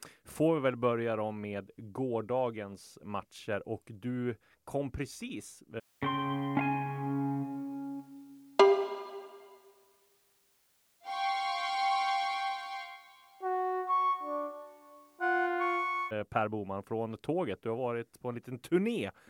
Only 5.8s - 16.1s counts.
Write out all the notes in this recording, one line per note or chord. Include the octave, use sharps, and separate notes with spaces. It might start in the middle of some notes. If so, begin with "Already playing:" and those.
C#3 G5 C6
C#4 F5 G#5
G4 F5 B5
F5 G5 C6 C#6
F#4
C#6
D4
F4 F#5
C#6